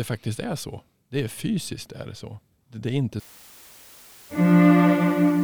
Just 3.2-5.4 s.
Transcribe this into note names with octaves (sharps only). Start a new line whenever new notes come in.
F3 D4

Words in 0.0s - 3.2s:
faktiskt är så. Det är fysiskt är det så. Det, det är inte